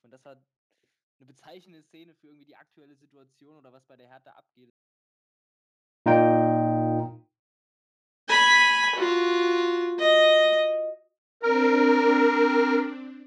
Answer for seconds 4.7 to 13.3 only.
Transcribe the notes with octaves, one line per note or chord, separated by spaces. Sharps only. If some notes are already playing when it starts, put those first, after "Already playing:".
A#2 D#4 F4 G5
G#5 B5
F4 F#4
D#5
C4 D4 A#4